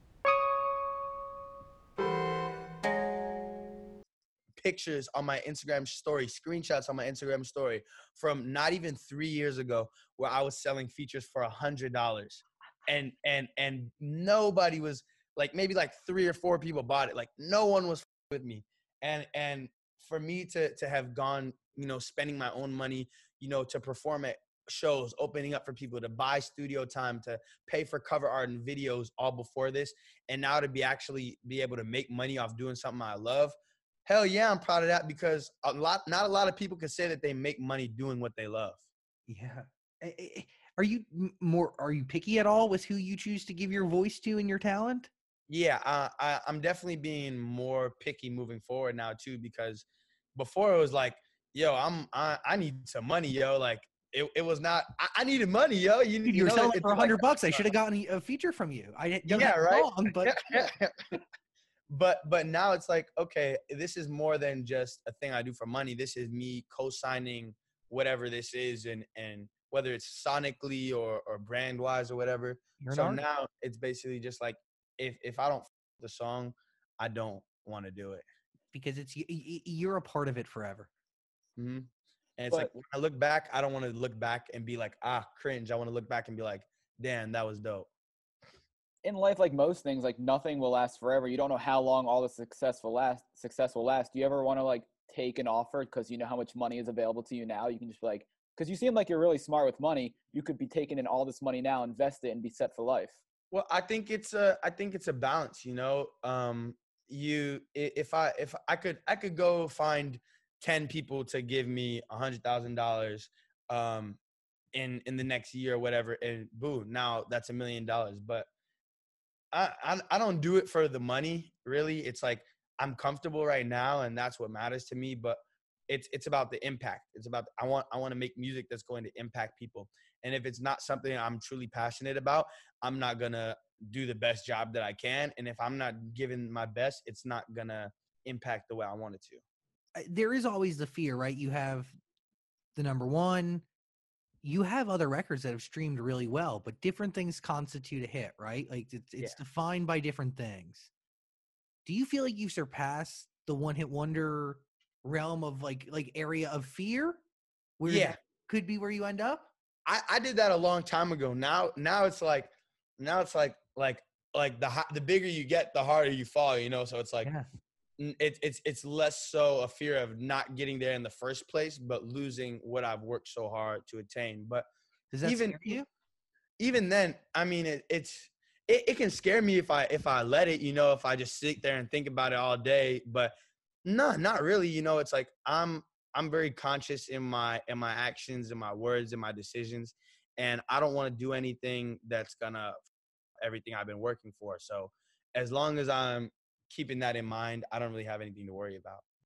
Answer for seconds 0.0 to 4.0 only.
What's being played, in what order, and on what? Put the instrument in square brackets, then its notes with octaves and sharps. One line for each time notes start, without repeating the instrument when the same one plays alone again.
[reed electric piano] C#5 C#6 D#6
[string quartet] E3 F#5 [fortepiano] G3 [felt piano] A4 A#4 B5 [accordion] C5 C6
[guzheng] F#3 G#3 F5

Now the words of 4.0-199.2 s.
pictures on my Instagram story, screenshots on my Instagram story from not even three years ago, where I was selling features for a hundred dollars, and and and nobody was like maybe like three or four people bought it. Like no one was with me, and and for me to to have gone, you know, spending my own money, you know, to perform at shows, opening up for people to buy studio time, to pay for cover art and videos all before this, and now to be actually be able to make money off doing something I love. Hell yeah, I'm proud of that because a lot, not a lot of people can say that they make money doing what they love. Yeah. Eh, eh, eh, Are you more? Are you picky at all with who you choose to give your voice to and your talent? Yeah, uh, I, I'm definitely being more picky moving forward now too because before it was like, yo, I'm I, I need some money, yo. Like it, it was not. I, I needed money, yo. You, Dude, you you were know, selling for like- hundred bucks. I should have gotten a feature from you. I didn't Yeah, right. But but but now it's like okay, this is more than just a thing I do for money. This is me co-signing whatever this is, and and whether it's sonically or or brand wise or whatever. you're so now it's basically just like if if I don't f- the song, I don't want to do it. because it's y- y- you're a part of it forever. hmm And it's like when I look back, I don't want to look back and be like ah cringe. I want to look back and be like, damn, that was dope. in life, like most things, like nothing will last forever. You don't know how long all the successful last success will last. Do you ever want to like take an offer because you know how much money is available to you now? You can just be like, because you seem like you're really smart with money. You could be taking in all this money now, invest it, and be set for life. Well, I think it's a I think it's a balance, you know. Um you if I if I could I could go find 10 people to give me a hundred thousand dollars um in in the next year or whatever and boom now that's a million dollars. But I, I I don't do it for the money really. It's like I'm comfortable right now and that's what matters to me. But it's it's about the impact it's about I want I want to make music that's going to impact people and if it's not something I'm truly passionate about I'm not gonna do the best job that I can. And if I'm not giving my best, it's not gonna impact the way I want it to. There is always the fear, right? You have the number one. You have other records that have streamed really well, but different things constitute a hit, right? Like it's it's defined by different things. Do you feel like you've surpassed the one hit wonder realm of like like area of fear? Where Yeah. could be where you end up? I, I did that a long time ago. Now now it's like now it's like like like the the bigger you get, the harder you fall. You know, so it's like Yeah. n- it's it's it's less so a fear of not getting there in the first place, but losing what I've worked so hard to attain. But Does that Even- scare you? even then, I mean, it, it's it, it can scare me if I if I let it. You know, if I just sit there and think about it all day. But no, not really. You know, it's like I'm I'm very conscious in my in my actions, in my words, in my decisions, and I don't want to do anything that's gonna everything I've been working for. So as long as I'm keeping that in mind, I don't really have anything to worry about.